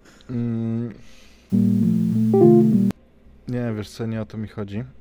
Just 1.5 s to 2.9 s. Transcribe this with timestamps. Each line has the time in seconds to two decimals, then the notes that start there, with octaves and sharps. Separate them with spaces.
1.52 A2 G3 A#3
1.81 A#2 F3 A3
2.12 A#2 A3
2.34 G4
2.41 C3 D#3 A3 F4
2.71 A#2 G3 A#3